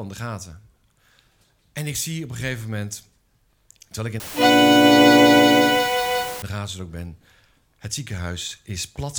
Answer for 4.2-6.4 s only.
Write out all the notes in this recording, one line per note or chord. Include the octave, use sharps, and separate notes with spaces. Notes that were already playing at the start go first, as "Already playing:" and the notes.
A#2 C#3 D4 B4 F#5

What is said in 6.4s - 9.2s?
de gaten ook ben... het ziekenhuis is plat